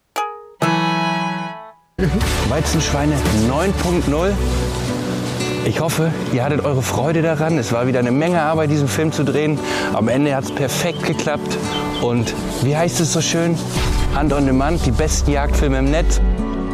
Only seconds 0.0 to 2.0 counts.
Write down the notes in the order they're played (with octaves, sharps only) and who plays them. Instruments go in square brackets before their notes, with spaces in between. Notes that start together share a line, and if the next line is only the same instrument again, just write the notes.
[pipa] G#4 A#4
[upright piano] E3 [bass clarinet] F#3 [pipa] A3 E5 [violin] G#5 B5